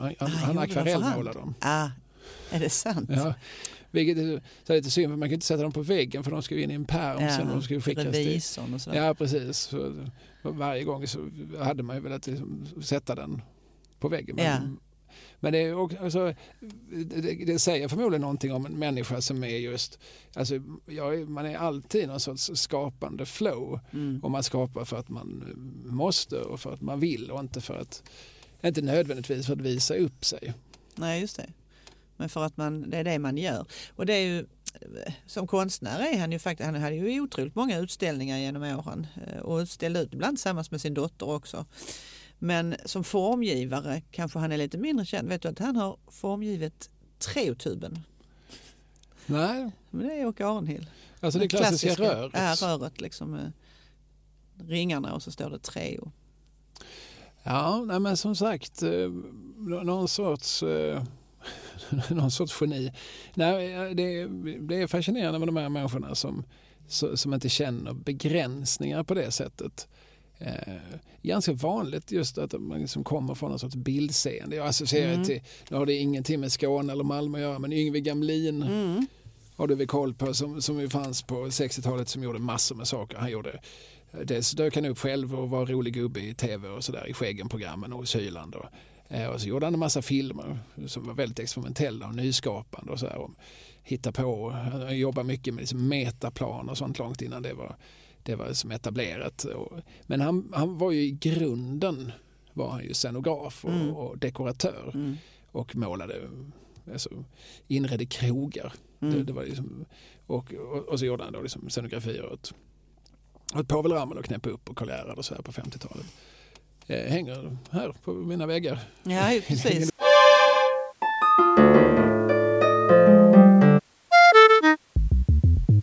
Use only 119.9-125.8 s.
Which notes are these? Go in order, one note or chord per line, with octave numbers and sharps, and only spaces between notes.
C5 D5 G#5
A5
D#6
F4
D2
D#2
A2
D5
D#5
F3
G#3
G3
D3
F5
A4
A4
D#4
G#1
B1
D2
E2
E1
G#2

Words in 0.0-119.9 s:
Han, Ah, han akvarellmålade dem. Ah, är det sant? Ja. Vilket är så är lite synd för man kan inte sätta dem på väggen för de ska ju in i en pärm sen de ska skickas till. och sådär. Ja precis. Så varje gång så hade man ju velat liksom sätta den på väggen. Men, Ja. Men det, är också, alltså, det, det säger förmodligen någonting om en människa som är just, alltså, är, man är alltid i någon sorts skapande flow. Mm. Och man skapar för att man måste och för att man vill och inte för att, inte nödvändigtvis för att visa upp sig. Nej, just det. Men för att man, det är det man gör. Och det är ju, som konstnär är han ju faktiskt, han hade ju otroligt många utställningar genom åren eh, och ställde ut ibland tillsammans med sin dotter också. Men som formgivare kanske han är lite mindre känd. Vet du att han har formgivit Treotuben? Nej, Men det är Åke Arenhild. alltså det klassiska, röret. Ja, röret liksom. med Ringarna och så står det Treo. Ja, nej, men som sagt, eh, någon sorts, eh, någon sorts geni. Nej, eh, det, det är fascinerande med de här människorna som, som inte känner begränsningar på det sättet. Eh, ganska vanligt just att man liksom kommer från en sorts bildseende. Jag associerar Mm. till, nu har det ingenting med Skåne eller Malmö att göra, men Yngve Gamlin Mm. har du väl koll på som, som ju fanns på 60-talet som gjorde massor med saker. Han gjorde Dels dök han upp själv och var rolig gubbe i tv och sådär i Skäggen-programmen och Kyland. Och, eh, och så gjorde han en massa filmer som var väldigt experimentella och nyskapande och sådär. Hitta på, han jobbade mycket med liksom metaplan och sånt långt innan det var, det var som etablerat. Men han, han var ju i grunden var han ju scenograf och, Mm. och dekoratör Mm. och målade, alltså, inredde krogar. Mm. Det, det var liksom, och, och, och så gjorde han då liksom scenografier åt, åt Povel Ramel och Knäppa upp och Karl Gerhard och så här på 50-talet. Eh, hänger här på mina väggar Ja, ju i precis.